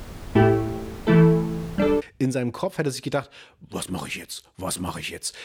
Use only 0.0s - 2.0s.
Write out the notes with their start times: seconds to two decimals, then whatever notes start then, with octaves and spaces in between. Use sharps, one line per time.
0.35 A2 A3 E4 G4
1.07 E3 A3 E4 A4
1.78 G3 D4 A4